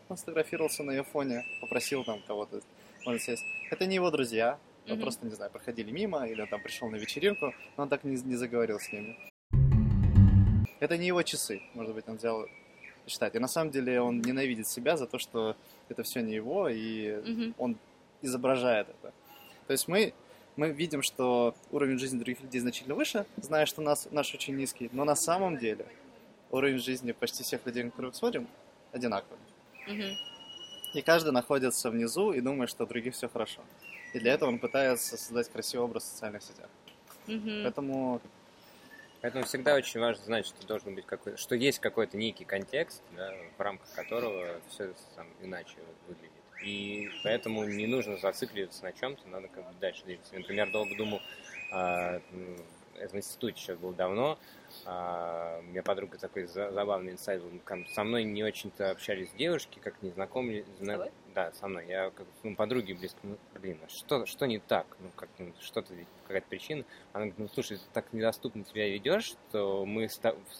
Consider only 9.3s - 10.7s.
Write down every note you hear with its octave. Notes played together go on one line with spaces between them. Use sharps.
C3
A2
G2
F2
G2
G2
A2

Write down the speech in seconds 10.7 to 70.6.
Это не его часы. Может быть, он взял считать. И на самом деле он ненавидит себя за то, что это все не его, и Мгм. он изображает это. То есть мы, мы видим, что уровень жизни других людей значительно выше, зная, что нас, наш очень низкий, но на самом деле уровень жизни почти всех людей, на которых смотрим, одинаковый. И каждый находится внизу и думает, что у других все хорошо. И для этого он пытается создать красивый образ в социальных сетях. Поэтому Поэтому всегда очень важно знать, что должен быть какой что есть какой-то некий контекст, да, в рамках которого все иначе вот выглядит. И поэтому не нужно зацикливаться на чем-то, надо как бы дальше двигаться. Например, долго думал, а, м, в институте сейчас был давно, а, у меня подруга такой за- забавный инсайт был, со мной не очень-то общались девушки, как не знакомы. зна-? Да, со мной. Я как ну, подруги близко, ну, блин, а что, что не так? Ну, как, ну, что-то какая-то причина. Она говорит, ну, слушай, ты так недоступно тебя ведешь, что мы с,